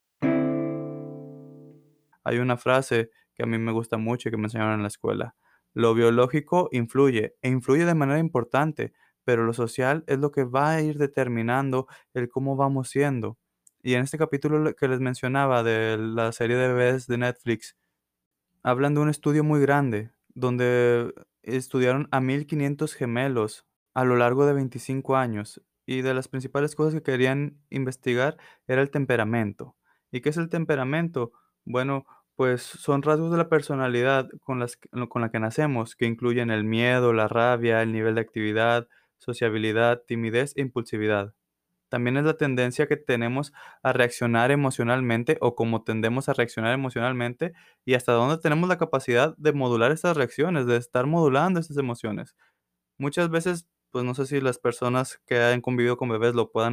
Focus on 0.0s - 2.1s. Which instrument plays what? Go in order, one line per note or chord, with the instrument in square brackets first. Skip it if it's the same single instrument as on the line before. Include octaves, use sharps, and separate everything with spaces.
[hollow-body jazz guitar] D3 C4 E4